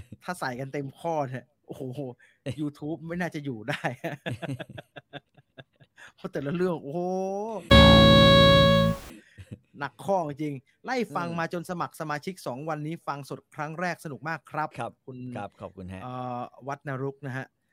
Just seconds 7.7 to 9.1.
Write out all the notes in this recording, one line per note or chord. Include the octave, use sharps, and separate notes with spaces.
A1 D2 C3 C#5